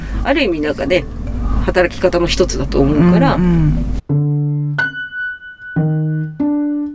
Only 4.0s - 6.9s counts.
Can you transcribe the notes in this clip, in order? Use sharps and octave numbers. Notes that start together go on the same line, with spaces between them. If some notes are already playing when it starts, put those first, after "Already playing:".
D3
F#6
D#3
D4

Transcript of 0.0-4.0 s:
ある意味なんかね働き方の一つだと思うから、うん。